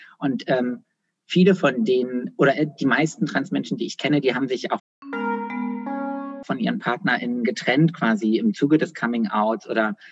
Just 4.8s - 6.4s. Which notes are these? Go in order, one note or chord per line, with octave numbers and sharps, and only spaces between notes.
C#4
G#3 B3 A#4
G#3 B3
C#4